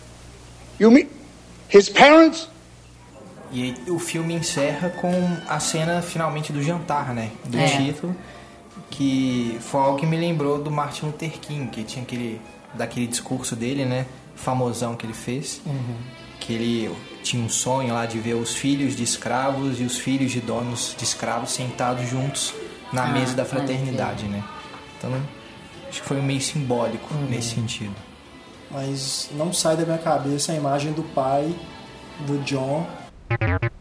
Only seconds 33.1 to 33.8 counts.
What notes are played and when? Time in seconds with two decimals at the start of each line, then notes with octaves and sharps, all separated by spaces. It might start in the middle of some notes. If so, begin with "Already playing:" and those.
33.31 A#2
33.41 A2
33.47 F2
33.52 F#2
33.62 A#2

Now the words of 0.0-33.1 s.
You mean his parents? E aí, o filme encerra com a cena finalmente do jantar, né? Do é. título. Que foi algo que me lembrou do Martin Luther King, que tinha aquele. daquele discurso dele, né? Famosão que ele fez. Uhum. Que ele tinha um sonho lá de ver os filhos de escravos e os filhos de donos de escravos sentados juntos na ah, mesa da fraternidade, né? Então, acho que foi meio simbólico uhum. nesse sentido. Mas não sai da minha cabeça a imagem do pai do John